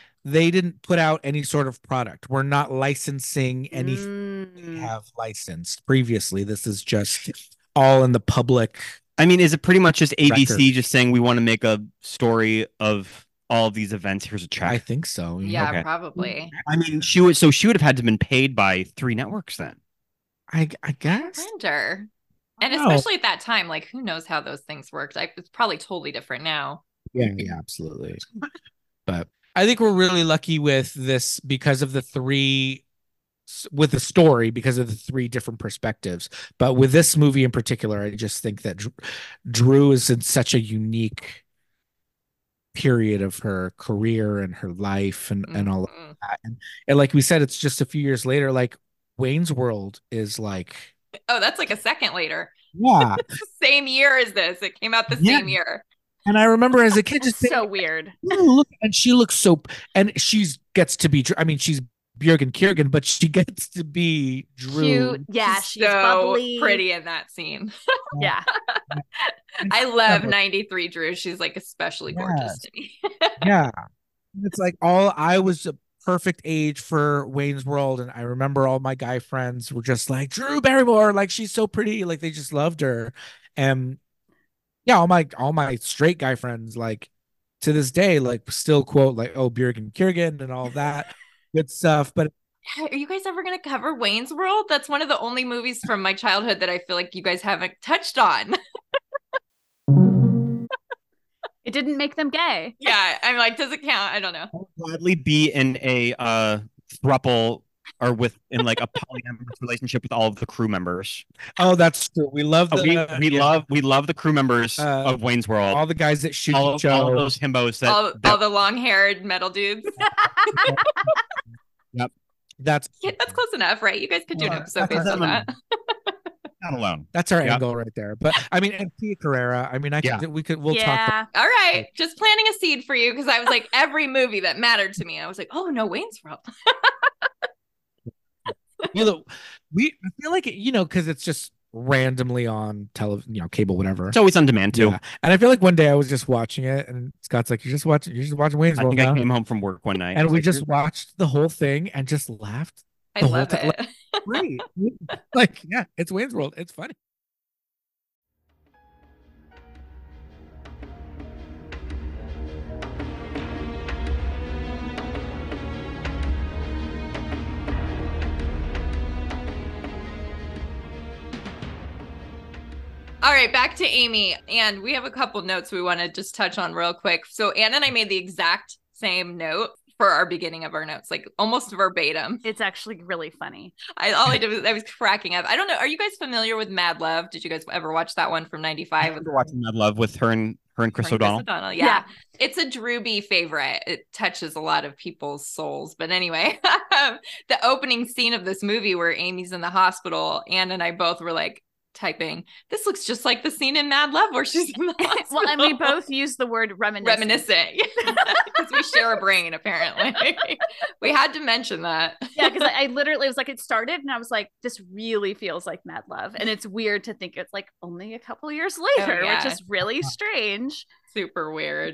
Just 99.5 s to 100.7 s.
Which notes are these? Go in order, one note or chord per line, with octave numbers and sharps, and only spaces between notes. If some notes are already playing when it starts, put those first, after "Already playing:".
C#3
F#3
A#3
C3
A#3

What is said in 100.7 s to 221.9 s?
It didn't make them gay. yeah, I'm like, does it count? I don't know. I'll gladly be in a uh thruple are with in like a polyamorous relationship with all of the crew members. Oh, that's true. We love Uh, the we we yeah. love we love the crew members Uh, of Wayne's World. all the guys that shoot all, each all of those himbos that, all, that all the long-haired metal dudes. Yep. That's Yeah, that's close enough, right? You guys could do an Uh, episode that's based on that. not alone. that's our Yep. angle right there. But I mean, and Tia Carrere. I mean, I Yeah. could we could we'll talk. yeah. All right, just planting a seed for you because I was like every movie that mattered to me. I was like, oh no, Wayne's World. You know, we I feel like it, you know because it's just randomly on television, you know, cable, whatever. It's always on demand too. Yeah. And I feel like one day I was just watching it, and Scott's like, "You're just watching. You're just watching Wayne's World." I World." think I came home from work one night and we like, just "You're- watched the whole thing and just laughed. I The whole love ti- it. Great. like, yeah, it's Wayne's World. It's funny. All right, back to Amy. And we have a couple notes we want to just touch on real quick. So Anna and I made the exact same note for our beginning of our notes, like almost verbatim. It's actually really funny. I all I did was I was cracking up. I don't know. Are you guys familiar with Mad Love? Did you guys ever watch that one from I '95? remember watching Mad Love with her and her and Chris Chris O'Donnell. O'Donnell, Yeah. It's a Drewby favorite. It touches a lot of people's souls. But anyway, the opening scene of this movie where Amy's in the hospital, Anne and I both were like typing, this looks just like the scene in Mad Love where she's in the hospital. well, and we both use the word reminiscent. reminiscent. Because we share a brain, apparently. we had to mention that. yeah, because I, I literally was like, it started, and I was like, this really feels like Mad Love, and it's weird to think it's like only a couple years oh, later, yeah. which is really strange, Super weird.